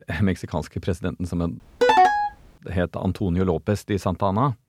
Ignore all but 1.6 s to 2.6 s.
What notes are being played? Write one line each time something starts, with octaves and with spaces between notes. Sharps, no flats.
B4
A5
F#4
G#5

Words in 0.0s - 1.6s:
meksikanske presidenten som